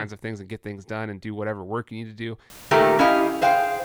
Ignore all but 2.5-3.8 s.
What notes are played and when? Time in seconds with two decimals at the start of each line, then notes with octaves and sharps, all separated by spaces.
2.71 A#2 D#3 A3 G4 A#4
2.99 C#4 E4 G4 D#5 F5
3.42 G#4 C5 F5 G5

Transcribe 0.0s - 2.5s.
kinds of things and get things done and do whatever work you need to do.